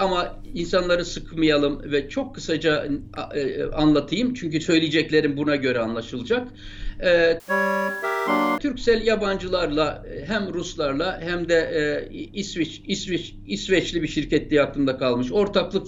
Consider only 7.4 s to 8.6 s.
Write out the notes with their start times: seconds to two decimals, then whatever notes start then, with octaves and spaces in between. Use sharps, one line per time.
7.49 G3 C#5
8.03 G4 A#4 E5
8.27 F#3 A#3 D4 C6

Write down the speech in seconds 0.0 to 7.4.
ama insanları sıkmayalım ve çok kısaca e, anlatayım. Çünkü söyleyeceklerim buna göre anlaşılacak. E,